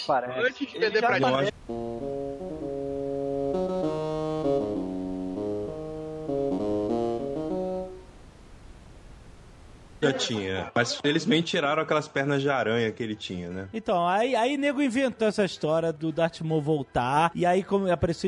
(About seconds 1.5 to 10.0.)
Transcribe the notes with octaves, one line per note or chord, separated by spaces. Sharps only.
A#2
C#3
F#3
D#3
C#3
F#3
F#3
D#3
C#3
G#2
F#2
G#2
D#3
C#3
F#2
G#2
A#2
C#3
D#3
F#3